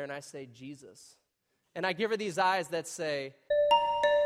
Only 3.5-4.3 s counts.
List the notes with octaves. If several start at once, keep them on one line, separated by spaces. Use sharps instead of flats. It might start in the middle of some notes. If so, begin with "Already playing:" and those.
Already playing: D5
A#5
D5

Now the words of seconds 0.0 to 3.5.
her and I say, Jesus. And I give her these eyes that say,